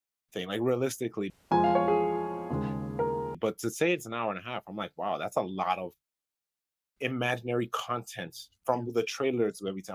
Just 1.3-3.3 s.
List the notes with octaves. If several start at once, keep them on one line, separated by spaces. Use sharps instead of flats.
F2 F3 G#3 G#5
F5
C#5
G#4
D#2 C#3 G#3
A#4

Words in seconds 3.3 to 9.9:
But to say it's an hour and a half, I'm like, wow, that's a lot of imaginary content from the trailer to everything.